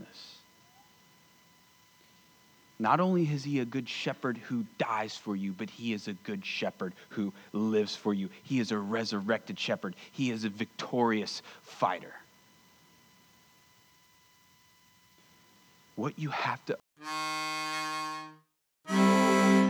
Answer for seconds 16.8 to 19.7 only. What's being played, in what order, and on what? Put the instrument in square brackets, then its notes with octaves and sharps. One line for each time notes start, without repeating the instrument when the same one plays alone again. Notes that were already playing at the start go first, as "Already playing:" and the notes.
[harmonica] D#3
[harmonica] D#3 E4 [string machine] G3 C4 A4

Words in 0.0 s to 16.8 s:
this. not only is he a good shepherd who dies for you, but he is a good shepherd who lives for you. He is a resurrected shepherd, he is a victorious fighter. What you have to